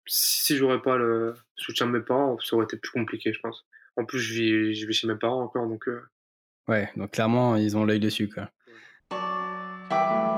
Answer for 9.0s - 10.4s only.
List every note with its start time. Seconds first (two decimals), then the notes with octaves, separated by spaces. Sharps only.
9.11 F#3 D5 A5 C#6
9.90 E3 G3 B4 E5 G5 D6
10.10 F#3 A3